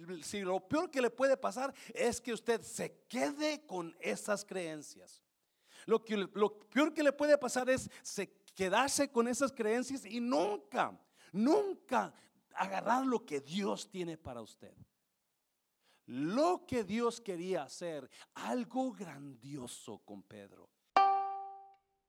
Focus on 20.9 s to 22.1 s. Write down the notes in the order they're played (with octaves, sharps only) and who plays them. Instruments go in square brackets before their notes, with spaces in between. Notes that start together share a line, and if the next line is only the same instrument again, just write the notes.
[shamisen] G4